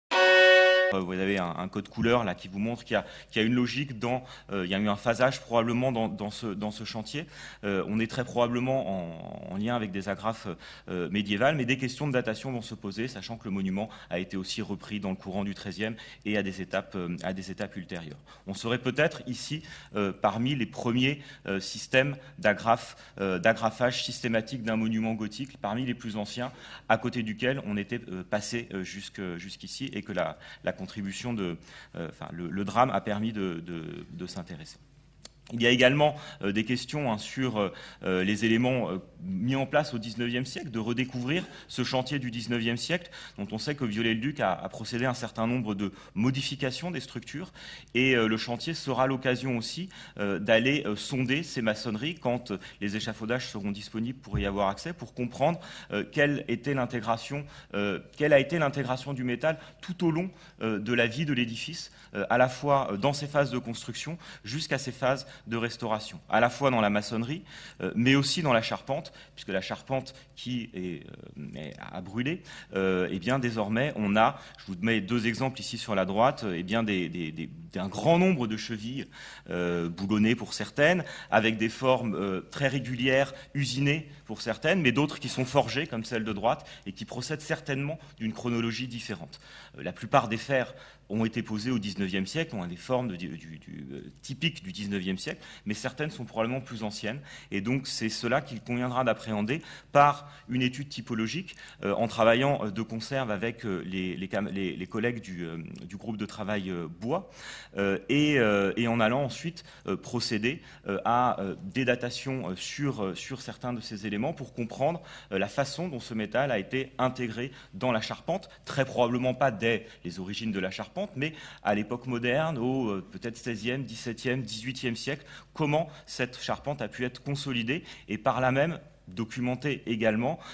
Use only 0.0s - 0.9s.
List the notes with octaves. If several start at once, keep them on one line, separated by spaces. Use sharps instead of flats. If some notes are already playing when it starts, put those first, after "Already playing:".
F#4 C#5